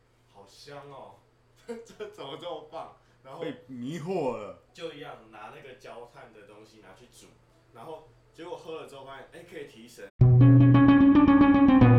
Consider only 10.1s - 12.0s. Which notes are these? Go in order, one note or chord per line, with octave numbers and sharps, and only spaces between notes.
B2
C#4
C#4
C#4
C#4
C#4
D4
C#4
C#4
C#4
C4
A#2 B3